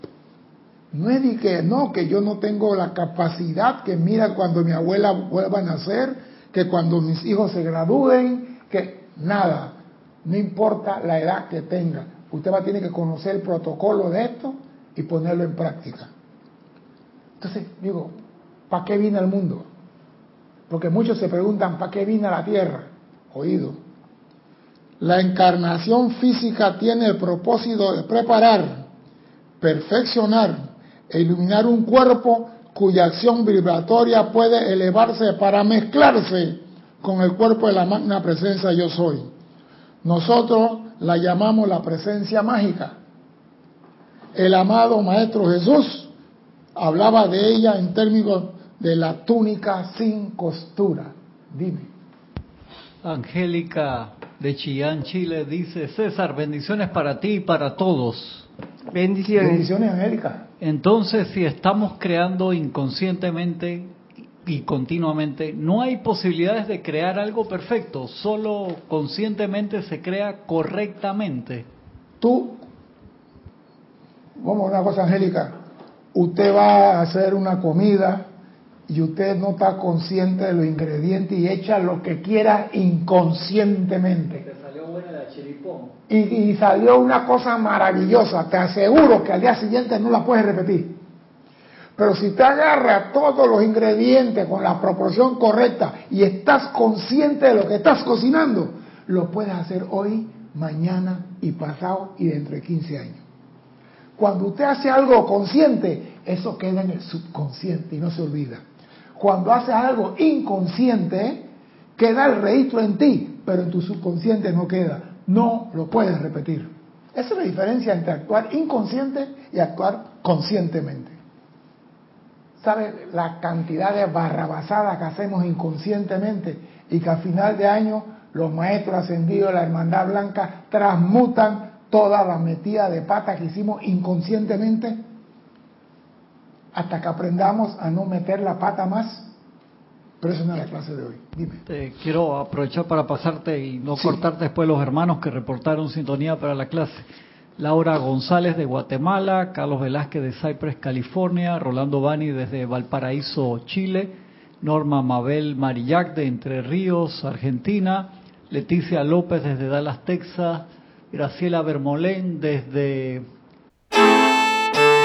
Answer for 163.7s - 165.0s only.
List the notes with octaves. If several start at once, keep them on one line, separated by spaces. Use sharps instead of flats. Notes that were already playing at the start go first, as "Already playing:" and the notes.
A3 C4 E4 G#4 A4
D3 A4